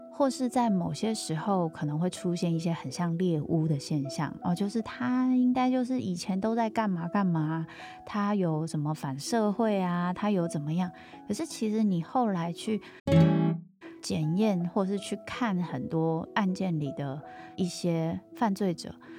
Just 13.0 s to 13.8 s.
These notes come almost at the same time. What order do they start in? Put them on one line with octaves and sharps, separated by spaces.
C#4 E3 A3 G3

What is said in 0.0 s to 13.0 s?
或是在某些时候可能会出现一些很像猎巫的现象哦，就是他应该就是以前都在干嘛干嘛，他有什么反社会啊，他有怎么样？可是其实你后来去